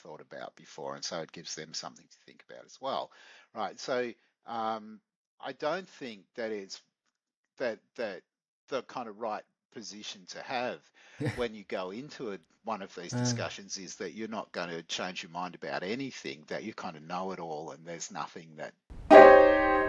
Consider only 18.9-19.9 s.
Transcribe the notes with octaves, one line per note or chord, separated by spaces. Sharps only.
D#4 G4 C5 C#5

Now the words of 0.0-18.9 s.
thought about before. And so it gives them something to think about as well. Right. So um, I don't think that it's that, that the kind of right position to have when you go into a, one of these uh. discussions uh, is that you're not going to change your mind about anything, that you kind of know it all and there's nothing that,